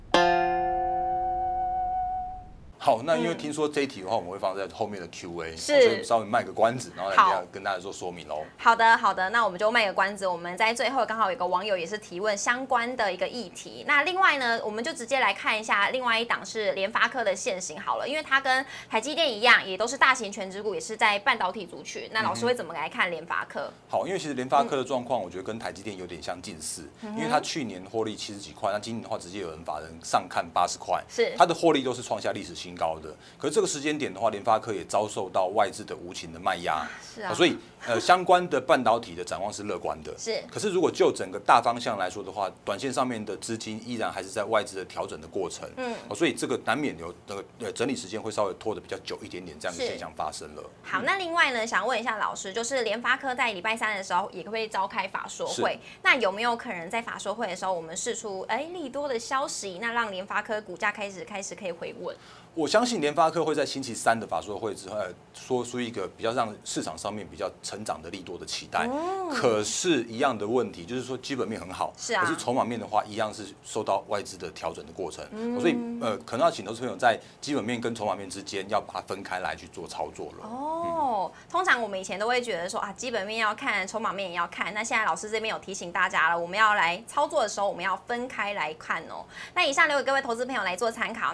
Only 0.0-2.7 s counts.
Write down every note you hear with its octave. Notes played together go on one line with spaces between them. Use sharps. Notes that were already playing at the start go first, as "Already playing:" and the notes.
F3 F4 F#5